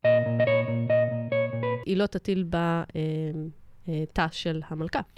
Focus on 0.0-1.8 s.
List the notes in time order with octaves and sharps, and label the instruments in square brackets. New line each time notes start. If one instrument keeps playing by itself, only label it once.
[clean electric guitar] A#2 D#5
A#2
D#5
A#2 C#5
A#2
A#2 D#5
A#2
A#2 C#5
A#2
B4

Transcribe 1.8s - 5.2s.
היא לא תטיל בתא אה, אה, תא של המלכה.